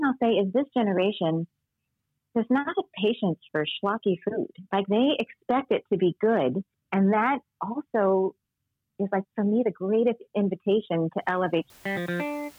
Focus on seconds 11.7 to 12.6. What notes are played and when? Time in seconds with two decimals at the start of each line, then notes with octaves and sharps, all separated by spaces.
11.85 G3
11.97 F3
12.08 F3
12.20 D4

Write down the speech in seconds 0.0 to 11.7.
I'll say is this generation does not have patience for schlocky food. Like they expect it to be good. And that also is like for me the greatest invitation to elevate